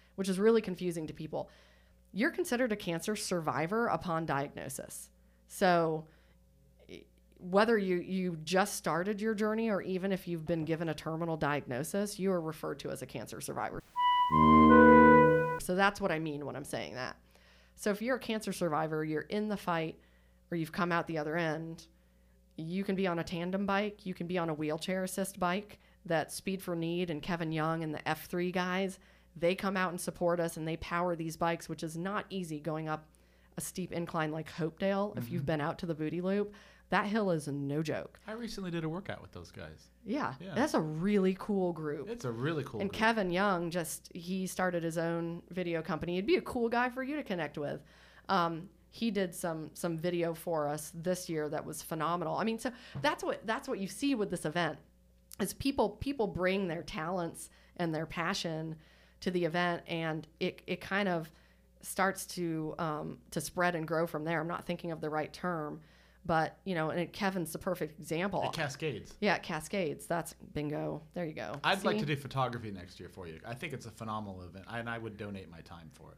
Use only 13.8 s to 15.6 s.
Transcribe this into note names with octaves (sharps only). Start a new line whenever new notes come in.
B5
D#2 C6
B4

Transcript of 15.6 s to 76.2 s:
So that's what I mean when I'm saying that. So if you're a cancer survivor, you're in the fight or you've come out the other end, you can be on a tandem bike, you can be on a wheelchair assist bike that Speed for Need and Kevin Young and the F3 guys, they come out and support us and they power these bikes, which is not easy going up a steep incline like Hopedale. If you've mm-hmm. been out to the booty loop, that hill is no joke. I recently did a workout with those guys. Yeah, Yeah. that's a really cool group. It's a really cool. and group. Kevin Young just he started his own video company. He'd be a cool guy for you to connect with. Um, he did some some video for us this year that was phenomenal. I mean, so that's what that's what you see with this event is people people bring their talents and their passion to the event, and it it kind of starts to um, to spread and grow from there. I'm not thinking of the right term, but you know, and Kevin's the perfect example. It cascades. yeah, Cascades. That's bingo. There you go. I'd like to do photography next year for you. I think it's a phenomenal event, and I would donate my time for it.